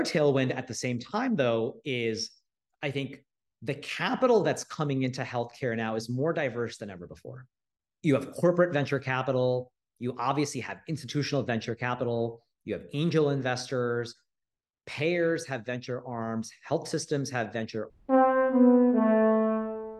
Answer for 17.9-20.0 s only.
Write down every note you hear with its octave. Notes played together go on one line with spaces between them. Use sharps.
C4
B3
A3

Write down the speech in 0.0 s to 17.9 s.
tailwind at the same time, though, is I think the capital that's coming into healthcare now is more diverse than ever before. You have corporate venture capital, you obviously have institutional venture capital, you have angel investors, payers have venture arms, health systems have venture